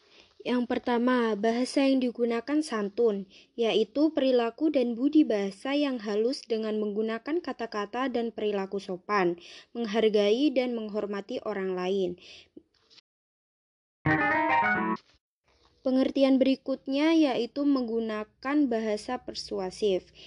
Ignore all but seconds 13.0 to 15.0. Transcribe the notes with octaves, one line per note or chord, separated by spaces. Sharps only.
D#3 D#4 G4
D4 G#4
D#4 E4
C5 G5 G#5 A#5
G#3 F#5 F#6
F#3 A3 E4